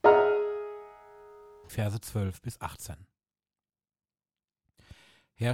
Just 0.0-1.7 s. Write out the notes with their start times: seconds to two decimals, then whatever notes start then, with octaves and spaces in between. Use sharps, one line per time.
0.04 G#4 D#5 E5 F#5 A#5 F6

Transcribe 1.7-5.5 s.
Verse 12 bis 18. Herr,